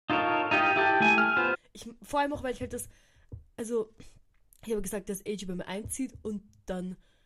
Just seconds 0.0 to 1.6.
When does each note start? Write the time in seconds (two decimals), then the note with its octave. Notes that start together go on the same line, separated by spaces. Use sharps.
0.10 D#4 F4 A4 A#4 C#5
0.51 D#4 F4 G4 D#5
0.76 E4 G4 A4
1.00 A3 E4 G#5
1.18 F6
1.37 B3 F4 C5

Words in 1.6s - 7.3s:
Ich, vor allem auch, weil ich halt das, also, ich habe gesagt, dass AJ bei mir einzieht und dann